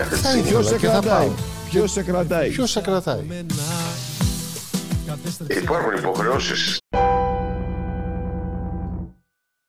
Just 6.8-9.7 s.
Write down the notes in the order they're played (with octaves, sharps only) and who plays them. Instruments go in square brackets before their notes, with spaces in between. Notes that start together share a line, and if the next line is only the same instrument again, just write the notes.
[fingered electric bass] F1 B1 [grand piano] B4 G5 B5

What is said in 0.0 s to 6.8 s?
Θα έτσι. ήθελα Ποιος σε και θα κρατάει; πάω. Ποιος σε κρατάει; Ποιος σε κρατάει; Ε, Υπάρχουν υποχρεώσεις.